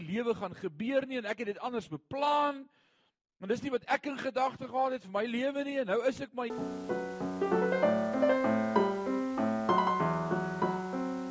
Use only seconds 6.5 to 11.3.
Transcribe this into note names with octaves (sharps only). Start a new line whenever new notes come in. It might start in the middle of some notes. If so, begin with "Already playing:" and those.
Already playing: B3 A4
F#2
F#3 B4
F#2
G4
F#3 A4
B4
C5
A2 D5
C4
D5
C5
A2
G3 B5
C4
A2
F#3 C6
B5
C6
E2
F#3
F#3 B5
C4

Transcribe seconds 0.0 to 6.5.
lewe gaan gebeur nie en ek het dit anders beplan en dis nie wat ek in gedagte gehad het vir my lewe nie en nou is ek maar